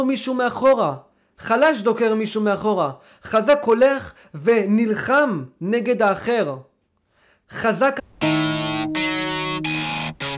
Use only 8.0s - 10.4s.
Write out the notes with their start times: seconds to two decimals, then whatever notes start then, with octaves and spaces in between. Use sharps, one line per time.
8.22 A2 D#3 D#4
8.97 F#3
9.66 D#2 G#5
10.21 C#3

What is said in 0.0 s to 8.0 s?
מישהו מאחורה? חלש דוקר מישהו מאחורה. חזק הולך ונלחם נגד האחר. חזק